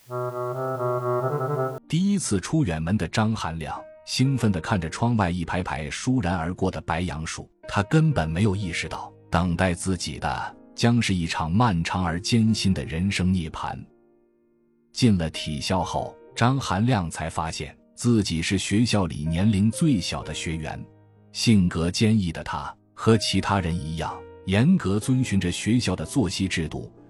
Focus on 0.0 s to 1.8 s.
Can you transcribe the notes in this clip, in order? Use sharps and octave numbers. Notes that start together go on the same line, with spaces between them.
B2
B2
C3
B2
B2
C3
D3
C3
D3
C3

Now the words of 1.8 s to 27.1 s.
第一次出远门的张含亮兴奋地看着窗外一排排倏然而过的白杨树，他根本没有意识到，等待自己的。将是一场漫长而艰辛的人生涅槃。进了体校后，张含亮才发现自己是学校里年龄最小的学员。性格坚毅的他，和其他人一样，严格遵循着学校的作息制度，